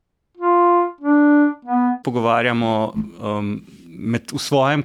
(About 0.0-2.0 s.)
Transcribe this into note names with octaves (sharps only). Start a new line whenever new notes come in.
F4
D4
B3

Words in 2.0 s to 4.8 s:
pogovarjamo um, med, v svojem